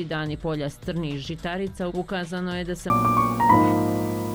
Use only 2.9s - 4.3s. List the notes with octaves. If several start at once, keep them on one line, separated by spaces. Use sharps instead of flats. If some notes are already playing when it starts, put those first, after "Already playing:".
Already playing: A#1 A#2 F#3 B3 D4 D6
D6
C#6
A#5
G#2 F3 A#3 D#4 B5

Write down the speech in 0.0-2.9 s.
Dani polja strnih žitarica ukazano je da se